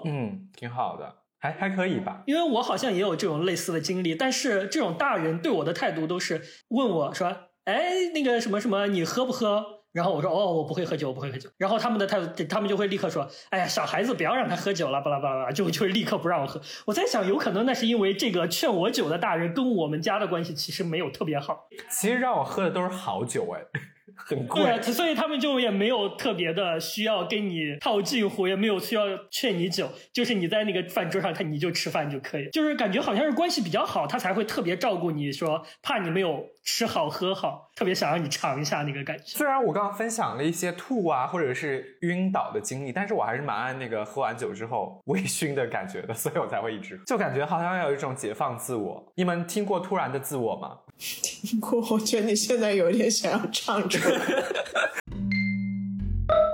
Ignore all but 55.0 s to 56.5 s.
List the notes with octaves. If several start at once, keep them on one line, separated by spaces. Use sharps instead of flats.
A2 G3
C7
F1
G#3 D#5 E5